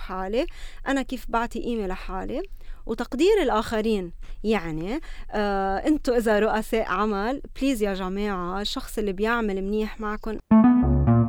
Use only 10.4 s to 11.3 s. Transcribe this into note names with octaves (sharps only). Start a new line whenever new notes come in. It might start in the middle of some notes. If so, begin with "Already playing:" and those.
A3
B3
C#2
A#2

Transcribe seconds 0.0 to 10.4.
حالي؟ أنا كيف بعطي قيمة لحالي؟ وتقدير الآخرين يعني آه أنتوا إذا رؤساء عمل please يا جماعة الشخص اللي بيعمل منيح معكم